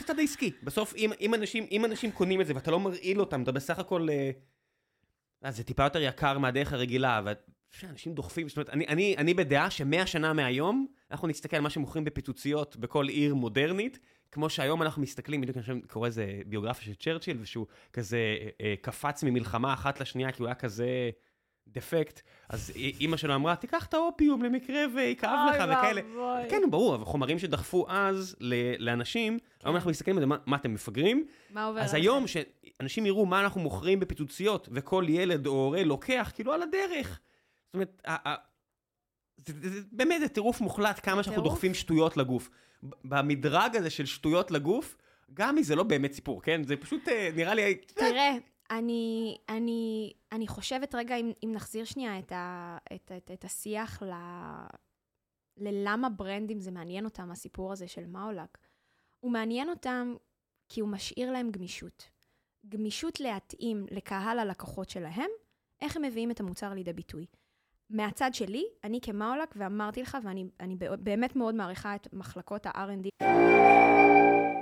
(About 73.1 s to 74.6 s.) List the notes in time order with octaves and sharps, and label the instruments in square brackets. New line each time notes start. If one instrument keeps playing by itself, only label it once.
[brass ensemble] A#1 [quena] G5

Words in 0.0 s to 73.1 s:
הצד העסקי. בסוף, אם, אם, אנשים, אם אנשים קונים את זה ואתה לא מרעיל אותם, אתה בסך הכל... אה, אה, זה טיפה יותר יקר מהדרך הרגילה, ואנשים דוחפים, זאת אומרת, אני, אני, אני בדעה שמאה שנה מהיום, אנחנו נסתכל על מה שמוכרים בפיצוציות בכל עיר מודרנית, כמו שהיום אנחנו מסתכלים, בדיוק אני חושב, קורא איזה ביוגרפיה של צ'רצ'יל, ושהוא כזה אה, קפץ ממלחמה אחת לשנייה, כי הוא היה כזה... דפקט, אז אימא שלו אמרה, תיקח את האופיום למקרה ויכאב לך וכאלה. ואבוי. כן, ברור, אבל חומרים שדחפו אז לאנשים, היום אנחנו מסתכלים על זה, מה- מה אתם מפגרים? מה עובר אז עליכם? היום, שאנשים יראו מה אנחנו מוכרים בפיצוציות, וכל ילד או הורה לוקח, כאילו על הדרך. זאת אומרת, ה- ה- זה, זה, זה, באמת זה טירוף מוחלט כמה שאנחנו. דוחפים שטויות לגוף. במדרג הזה של שטויות לגוף, גמי זה לא באמת סיפור, כן? זה פשוט אה, נראה לי... תראה, אני, אני, אני חושבת רגע, אם, אם נחזיר שנייה את, ה, את, את, את השיח ל, ללמה ברנדים זה מעניין אותם, הסיפור הזה של מאולק. הוא מעניין אותם כי הוא משאיר להם גמישות. גמישות להתאים לקהל הלקוחות שלהם, איך הם מביאים את המוצר לידי ביטוי. מהצד שלי, אני כמאולק, ואמרתי לך, ואני אני באמת מאוד מעריכה את מחלקות ה-R&D